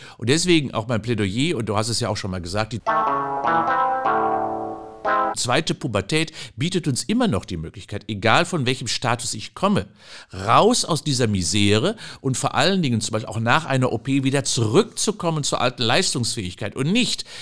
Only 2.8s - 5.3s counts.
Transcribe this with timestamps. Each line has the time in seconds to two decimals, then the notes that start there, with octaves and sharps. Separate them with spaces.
2.86 D#3 A3 A4 E5
3.07 C#3
3.44 A#2 E3
3.67 C4 B4
4.05 A2 D3 G3
5.05 G#3 C4 E4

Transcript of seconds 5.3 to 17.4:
zweite Pubertät bietet uns immer noch die Möglichkeit, egal von welchem Status ich komme, raus aus dieser Misere und vor allen Dingen zum Beispiel auch nach einer OP wieder zurückzukommen zur alten Leistungsfähigkeit und nicht